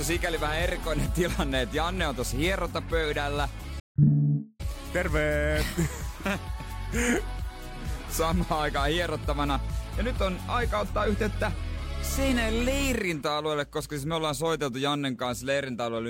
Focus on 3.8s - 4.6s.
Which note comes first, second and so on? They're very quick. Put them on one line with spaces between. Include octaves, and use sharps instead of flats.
D3 G#3 A3 C#4